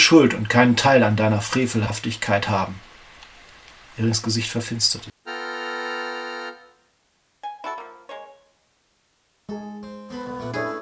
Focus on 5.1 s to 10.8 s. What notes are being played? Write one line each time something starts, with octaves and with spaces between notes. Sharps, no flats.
B3 F4 A4 G5 A#5 F6
G#5
E4 F#4 A4
F3 A#3
G#3 A#3 C#5
G#3 G#4 A4
C4
B3 C4 A4 B5
C2
A#2 A3 F#5
A3 C#4 D4 E4 G#4 B4 C#5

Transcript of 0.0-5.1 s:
Schuld und keinen Teil an deiner Frevelhaftigkeit haben. Irrings Gesicht verfinsterte